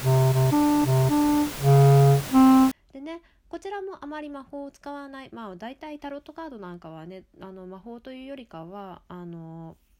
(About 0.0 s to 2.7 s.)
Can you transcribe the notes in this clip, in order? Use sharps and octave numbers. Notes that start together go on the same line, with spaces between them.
C3
C3
D4
C3
D4
C#3
C4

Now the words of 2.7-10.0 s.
でね、こちらもあまり魔法を使わない、まあ大体タロットカードなんかはね、あの魔法というよりかは、あの、